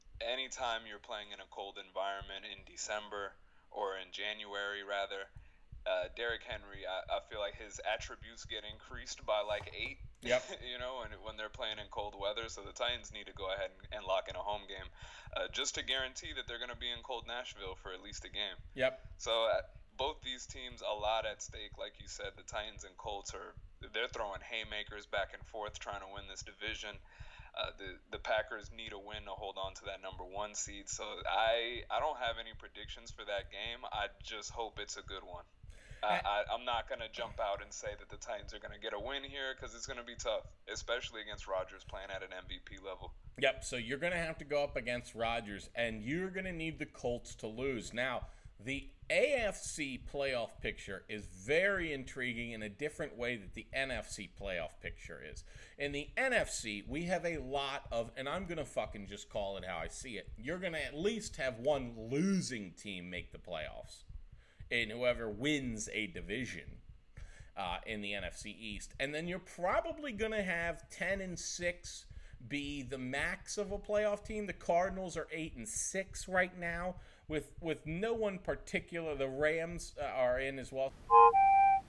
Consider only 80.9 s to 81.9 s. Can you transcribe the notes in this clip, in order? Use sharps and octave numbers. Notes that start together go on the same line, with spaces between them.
A#4 G#5 A#5 C6
G5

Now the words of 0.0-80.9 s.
anytime you're playing in a cold environment in December or in January, rather, uh, Derrick Henry, I, I, feel like his attributes get increased by like eight. Yep. you know, and when they're playing in cold weather, so the Titans need to go ahead and, and lock in a home game, uh, just to guarantee that they're going to be in cold Nashville for at least a game. Yep. So uh, both these teams, a lot at stake. Like you said, the Titans and Colts are they're throwing haymakers back and forth trying to win this division. Uh, the the Packers need a win to hold on to that number one seed. So I I don't have any predictions for that game. I just hope it's a good one. I, am not going to jump out and say that the Titans are going to get a win here because it's going to be tough, especially against Rodgers playing at an MVP level. Yep. So you're going to have to go up against Rodgers, and you're going to need the Colts to lose. Now, the AFC playoff picture is very intriguing in a different way that the NFC playoff picture is. In the NFC, we have a lot of, and I'm going to fucking just call it how I see it. You're going to at least have one losing team make the playoffs and whoever wins a division uh, in the NFC East. And then you're probably going to have 10 and 6 be the max of a playoff team. The Cardinals are 8 and 6 right now with with no one particular the Rams uh, are in as well.